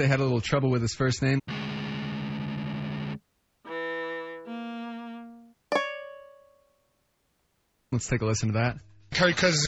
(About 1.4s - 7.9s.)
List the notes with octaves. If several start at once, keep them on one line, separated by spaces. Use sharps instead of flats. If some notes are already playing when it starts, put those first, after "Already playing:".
D2 G#3
E3
A#3
C#5 D5